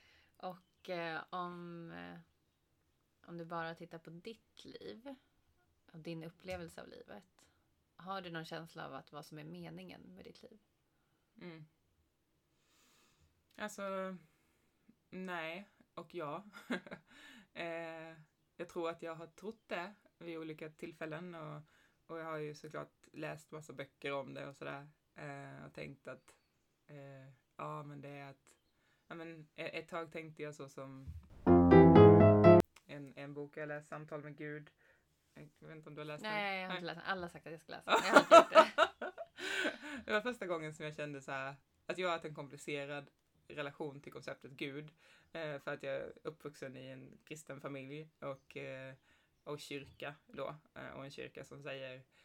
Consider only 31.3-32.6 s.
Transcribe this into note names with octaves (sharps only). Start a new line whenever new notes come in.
F2 F4
E3 G4
G#2 G#4
G#2 E5
F3 E5